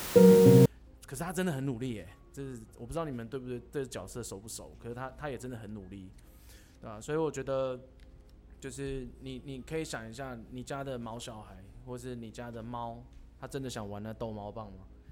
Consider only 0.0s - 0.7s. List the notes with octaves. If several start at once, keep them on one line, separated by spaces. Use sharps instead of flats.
F#3 A#4
F#3
C3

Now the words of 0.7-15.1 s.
可是他真的很努力耶，就是我不知道你们对不对这个角色熟不熟，可是他他也真的很努力，对吧？所以我觉得就是你你可以想一下，你家的毛小孩，或是你家的猫，他真的想玩那逗猫棒吗？